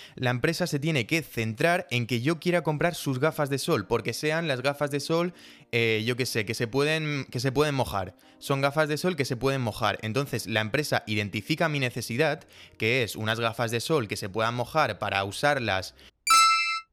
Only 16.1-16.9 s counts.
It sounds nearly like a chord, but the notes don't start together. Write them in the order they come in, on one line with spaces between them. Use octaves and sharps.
D7 E6 C7 E7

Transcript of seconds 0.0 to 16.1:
la empresa se tiene que centrar en que yo quiera comprar sus gafas de sol, porque sean las gafas de sol, eh, yo qué sé, que se, pueden, que se pueden mojar. Son gafas de sol que se pueden mojar. Entonces la empresa identifica mi necesidad, que es unas gafas de sol que se puedan mojar para usarlas